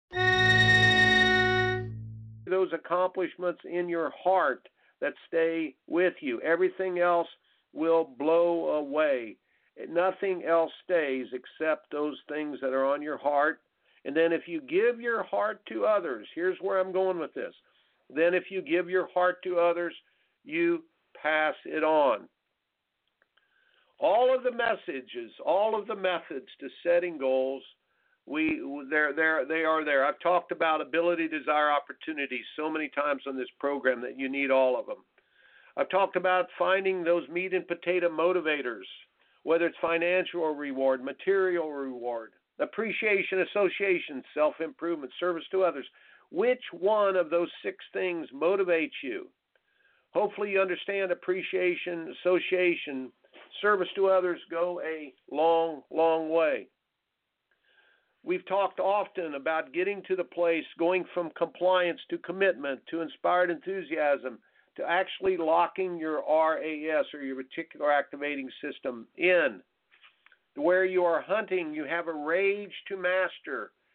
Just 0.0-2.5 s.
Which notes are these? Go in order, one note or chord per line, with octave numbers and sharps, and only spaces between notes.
A1 F#4 A#6